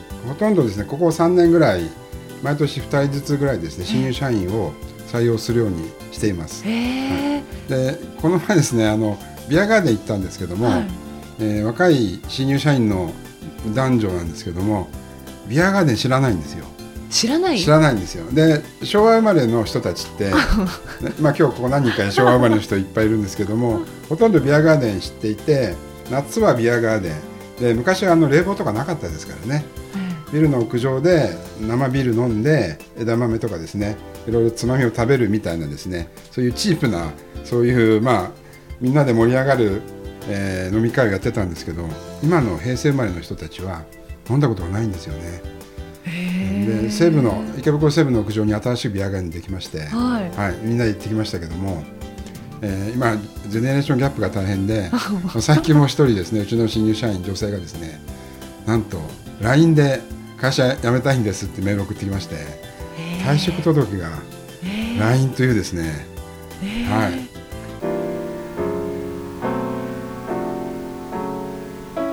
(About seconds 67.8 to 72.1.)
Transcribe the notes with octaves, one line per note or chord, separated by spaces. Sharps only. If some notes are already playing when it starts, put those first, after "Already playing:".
Already playing: E3 G3 A#3 D4 F4
F#2 C#3 F3 G#3
B2 F#3 A3 C4
C3 F3 A3 D4 F#4
C#3 F#3 A3
C#4 E4